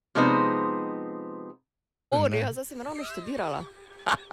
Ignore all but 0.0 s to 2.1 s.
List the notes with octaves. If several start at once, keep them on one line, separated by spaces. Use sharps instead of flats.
C3 F3 G#3 B3 D#4 C5